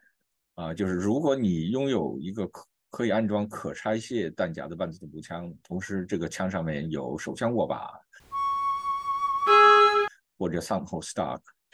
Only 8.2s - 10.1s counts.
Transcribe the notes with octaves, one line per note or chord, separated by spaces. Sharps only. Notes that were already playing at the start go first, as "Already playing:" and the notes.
C#6
G#4 E6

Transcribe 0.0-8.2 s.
啊，就是如果你拥有一个可可以安装可拆卸弹夹的半自动步枪，同时这个枪上面有手枪握把